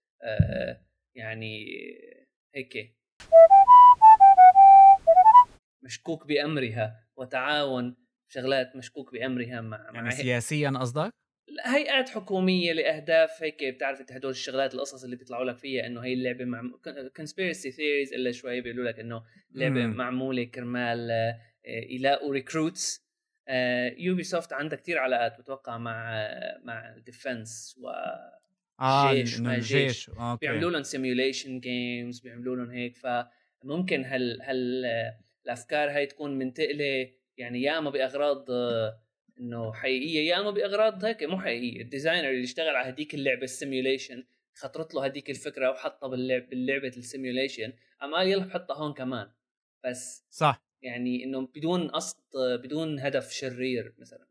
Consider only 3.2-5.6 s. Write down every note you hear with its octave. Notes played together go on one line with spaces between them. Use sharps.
E5
G5
B5
A5
G5
F#5
G5
E5
F#5
A5
B5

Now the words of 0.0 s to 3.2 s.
آه، يعني هيك